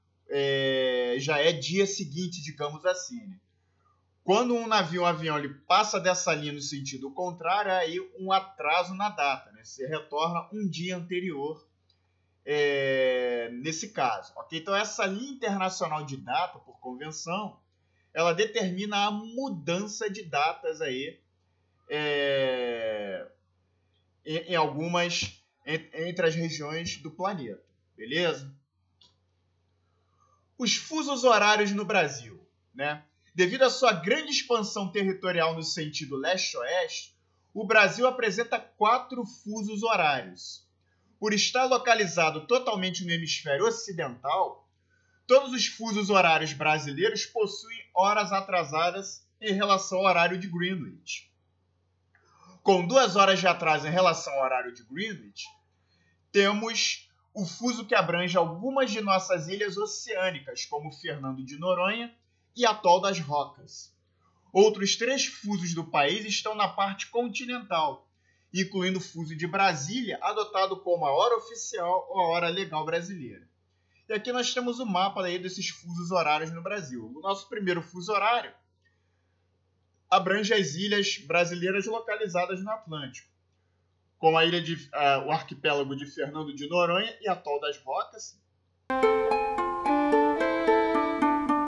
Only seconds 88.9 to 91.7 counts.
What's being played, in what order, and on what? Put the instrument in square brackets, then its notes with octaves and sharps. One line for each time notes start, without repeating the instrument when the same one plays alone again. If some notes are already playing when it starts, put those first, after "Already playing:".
Already playing: [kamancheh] C4 [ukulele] C5
[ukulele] A4
G#5
F4
[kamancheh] D4 [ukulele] G#5
[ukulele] A4
[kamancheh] E4 [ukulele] C5
[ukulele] A4
D4
D4
D4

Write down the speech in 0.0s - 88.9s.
É, já é dia seguinte, digamos assim. Né? Quando um navio um avião ele passa dessa linha no sentido contrário, aí um atraso na data. Né? Você retorna um dia anterior é, nesse caso. Okay? Então, essa linha internacional de data, por convenção, ela determina a mudança de datas aí é, em, em, algumas entre as regiões do planeta. Beleza? Os fusos horários no Brasil. Né? Devido à sua grande expansão territorial no sentido leste-oeste, o Brasil apresenta quatro fusos horários. Por estar localizado totalmente no hemisfério ocidental, todos os fusos horários brasileiros possuem horas atrasadas em relação ao horário de Greenwich. Com duas horas de atraso em relação ao horário de Greenwich, temos o fuso que abrange algumas de nossas ilhas oceânicas, como Fernando de Noronha e Atol das Rocas. Outros três fusos do país estão na parte continental, incluindo o fuso de Brasília, adotado como a hora oficial ou a hora legal brasileira. E aqui nós temos o mapa aí desses fusos horários no Brasil. O nosso primeiro fuso horário abrange as ilhas brasileiras localizadas no Atlântico, como a ilha de, uh, o arquipélago de Fernando de Noronha e Atol das Rocas,